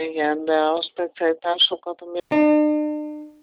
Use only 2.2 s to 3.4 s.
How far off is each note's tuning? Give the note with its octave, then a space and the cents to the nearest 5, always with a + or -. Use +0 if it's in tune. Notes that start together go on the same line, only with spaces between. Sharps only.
D4 +45